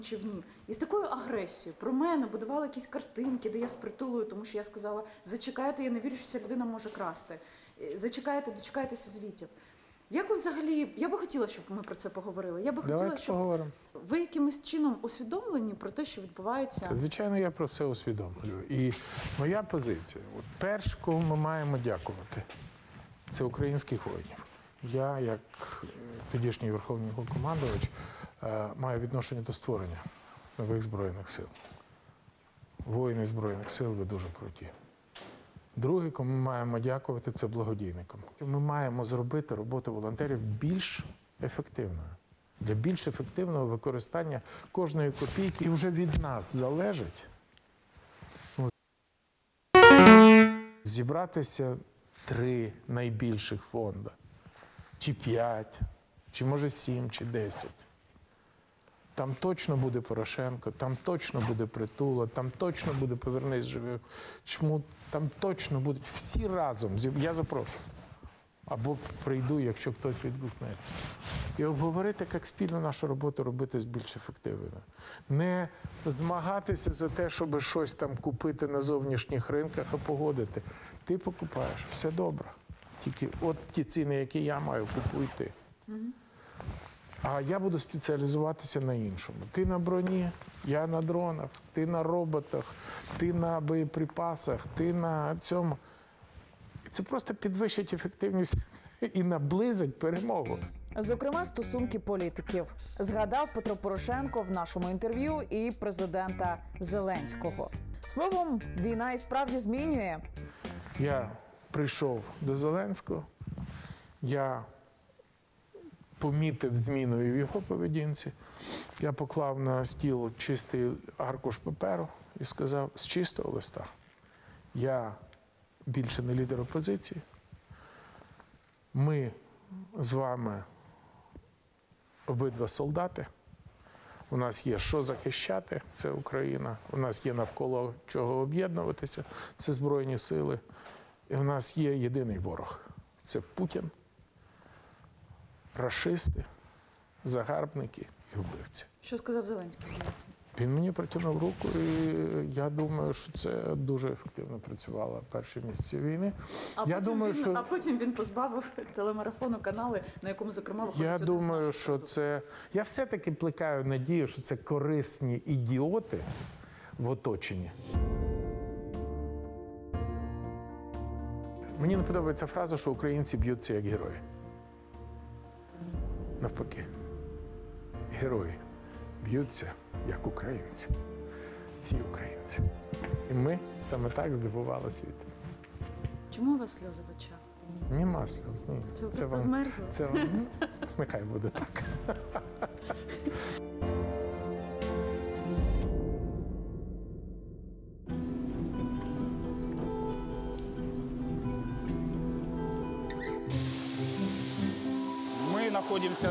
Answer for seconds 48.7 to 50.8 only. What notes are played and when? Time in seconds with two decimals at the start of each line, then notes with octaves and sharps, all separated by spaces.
49.75 F#4
49.83 A#4
49.90 C#4
49.98 F#3
50.06 A3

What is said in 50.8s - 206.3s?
зібратися три найбільших фонда, чи п'ять, чи може сім, чи десять. Там точно буде Порошенко, там точно буде притула, там точно буде повернись живих. Чому там точно будуть всі разом. Я запрошую. Або прийду, якщо хтось відгукнеться. І обговорити, як спільно нашу роботу робити більш ефективною. Не змагатися за те, щоб щось там купити на зовнішніх ринках, а погодити. Ти покупаєш, все добре. Тільки от ті ціни, які я маю, купуй ти. А я буду спеціалізуватися на іншому. Ти на броні, я на дронах, ти на роботах, ти на боєприпасах, ти на цьому. Це просто підвищить ефективність і наблизить перемогу. Зокрема, стосунки політиків згадав Петро Порошенко в нашому інтерв'ю і президента Зеленського. Словом, війна і справді змінює. Я прийшов до Зеленського, я помітив зміну і в його поведінці. Я поклав на стіл чистий аркуш паперу і сказав з чистого листа. Я більше не лідер опозиції. Ми з вами обидва солдати. У нас є що захищати, це Україна. У нас є навколо чого об'єднуватися, це Збройні сили. І у нас є єдиний ворог це Путін, рашисти загарбники і вбивці. Що сказав Зеленський? Він мені протягнув руку, і я думаю, що це дуже ефективно працювало перші місяці війни. А, я потім думаю, він, що а потім він позбавив телемарафону канали, на якому, зокрема, виходить я думаю, що продуктів. це я все-таки плекаю надію, що це корисні ідіоти в оточенні. Мені не подобається фраза, що українці б'ються як герої. Навпаки, герої б'ються як українці. Ці українці. І ми саме так здивували світ. Чому у вас сльози в очах? Нема сльоз. Ні. Це ви просто вам- змерзли? Це вам- ну, нехай буде так. Находимся